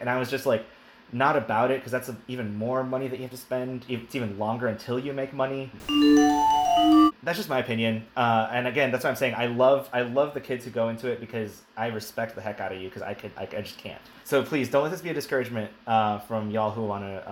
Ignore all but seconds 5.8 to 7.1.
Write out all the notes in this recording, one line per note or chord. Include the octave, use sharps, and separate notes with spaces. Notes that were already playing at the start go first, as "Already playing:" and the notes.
D4
A4
F#5
A5
F#5
F5
D#4
D6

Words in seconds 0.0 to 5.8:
And I was just like not about it because that's a, even more money that you have to spend. It's even longer until you make money.